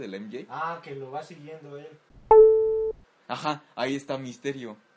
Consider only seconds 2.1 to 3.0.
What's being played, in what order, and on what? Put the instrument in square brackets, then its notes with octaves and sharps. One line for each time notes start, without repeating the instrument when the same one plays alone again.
[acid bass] A4